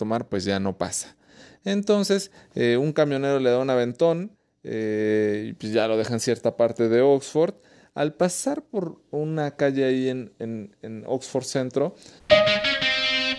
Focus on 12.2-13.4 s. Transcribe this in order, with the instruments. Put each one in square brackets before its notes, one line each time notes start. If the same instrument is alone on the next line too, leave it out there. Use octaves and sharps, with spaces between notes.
[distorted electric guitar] G#3 [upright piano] D#5
[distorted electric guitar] G#3
C#4
C4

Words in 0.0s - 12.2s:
tomar pues ya no pasa. Entonces eh, un camionero le da un aventón y pues ya lo deja en cierta parte de Oxford. Al pasar por una calle ahí en, en Oxford Centro,